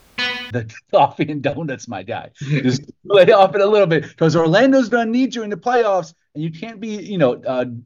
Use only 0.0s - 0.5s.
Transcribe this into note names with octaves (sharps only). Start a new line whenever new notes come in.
B3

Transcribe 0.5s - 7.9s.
the coffee and donuts, my guy. Just lay off it a little bit because Orlando's going to need you in the playoffs, and you can't be, you know, uh,